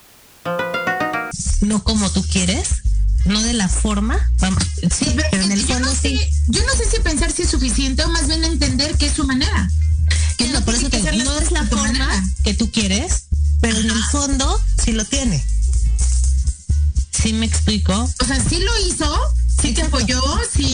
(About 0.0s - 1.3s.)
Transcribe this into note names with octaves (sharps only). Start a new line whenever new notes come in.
F3
B4
F5
F#4
D#4
A#3